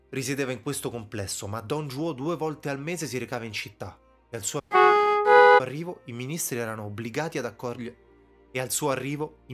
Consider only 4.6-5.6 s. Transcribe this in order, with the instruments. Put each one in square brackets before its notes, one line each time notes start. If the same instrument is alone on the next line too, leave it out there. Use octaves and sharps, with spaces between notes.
[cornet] F#4 [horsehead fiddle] G#4
[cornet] G#4 [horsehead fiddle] B4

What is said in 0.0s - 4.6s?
risiedeva in questo complesso, ma Don Juo due volte al mese si recava in città e al suo